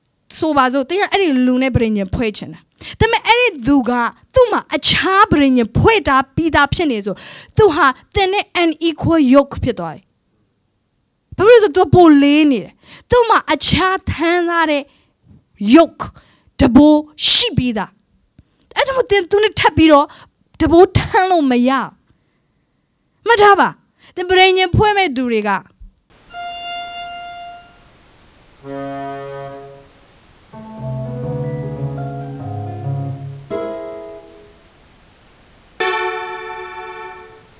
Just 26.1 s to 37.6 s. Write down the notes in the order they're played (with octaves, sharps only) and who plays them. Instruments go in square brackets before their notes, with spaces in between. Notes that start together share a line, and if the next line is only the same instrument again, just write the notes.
[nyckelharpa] F5
[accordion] C#3
[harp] A3
C2
B3
D2
B6
G#4
C#3
F5
G5
G#2
F4
C#3
[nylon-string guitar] E4 G#4 A#4 C5
[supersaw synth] F#4 A4 A6 D7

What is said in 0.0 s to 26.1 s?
ဆိုပါစို့တင်ကအဲ့ဒီလူနဲ့ပြင်ရင်ဖွဲ့ချင်တာ။ဒါပေမဲ့အဲ့ဒီသူကသူ့မှာအခြားပြင်ရင်ဖွဲ့တာပြီးသားဖြစ်နေဆို သူဟာတင်နဲ့ unequal yoke ဖြစ်သွားတယ်။ ဘာလို့လဲဆိုတော့ပိုလေးနေတယ်။သူ့မှာအခြားထမ်းသားတဲ့ yoke တဘိုးရှိပြီးသား။အဲ့ကြောင့်တင်သူနဲ့ထပ်ပြီးတော့တဘိုးထမ်းလို့မရဘူးမှတ်ထားပါသင်ပရိညင်ဖွင့်မဲ့သူတွေက